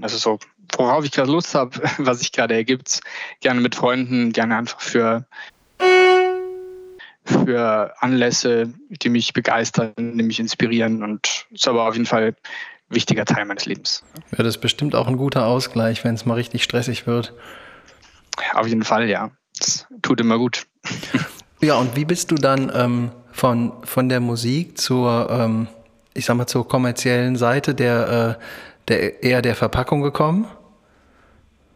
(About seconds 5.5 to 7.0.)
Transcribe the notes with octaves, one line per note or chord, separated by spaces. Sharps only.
F#4